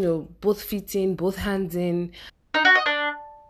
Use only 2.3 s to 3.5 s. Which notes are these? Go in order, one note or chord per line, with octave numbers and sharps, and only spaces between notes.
D#4
F#4
D#5
D4